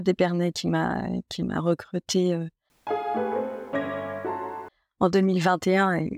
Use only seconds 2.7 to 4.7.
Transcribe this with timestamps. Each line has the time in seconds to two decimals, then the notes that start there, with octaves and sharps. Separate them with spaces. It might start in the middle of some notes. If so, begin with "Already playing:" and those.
2.87 G#4 F5 G#5
3.14 A3 G4 A4 B4
3.31 C4 A4
3.72 G1 C#4 E5 D6 G#6 A#6
4.24 F#4 A4 A5 A#5 C6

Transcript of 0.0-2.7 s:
d'Épernay qui m'a, qui recruté